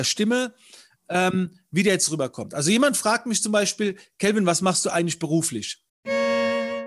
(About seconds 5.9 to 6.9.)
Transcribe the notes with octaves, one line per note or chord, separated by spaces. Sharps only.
A#3 C#5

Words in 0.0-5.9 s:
der Stimme, ähm, wie der jetzt rüberkommt. Also jemand fragt mich zum Beispiel, Kelvin, was machst du eigentlich beruflich?